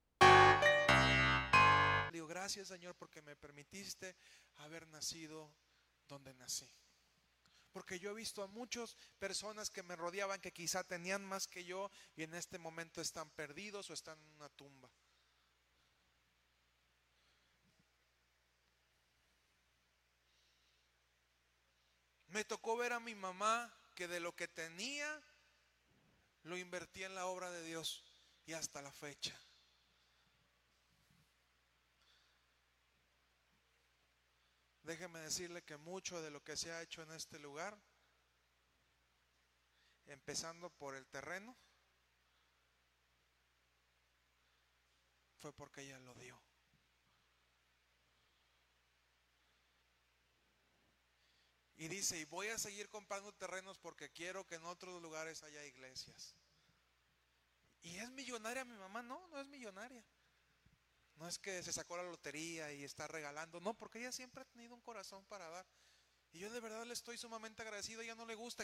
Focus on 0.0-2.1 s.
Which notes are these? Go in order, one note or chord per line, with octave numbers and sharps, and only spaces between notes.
G1 F#4 G5 C#6
D5 A#6
C2
G1 C6 D#7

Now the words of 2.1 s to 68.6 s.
Le digo, gracias Señor porque me permitiste haber nacido donde nací. Porque yo he visto a muchas personas que me rodeaban que quizá tenían más que yo y en este momento están perdidos o están en una tumba. Me tocó ver a mi mamá que de lo que tenía lo invertía en la obra de Dios y hasta la fecha. Déjeme decirle que mucho de lo que se ha hecho en este lugar, empezando por el terreno, fue porque ella lo dio. Y dice, y voy a seguir comprando terrenos porque quiero que en otros lugares haya iglesias. ¿Y es millonaria mi mamá? No, no es millonaria. No es que se sacó la lotería y está regalando, no, porque ella siempre ha tenido un corazón para dar. Y yo de verdad le estoy sumamente agradecido. Ella no le gusta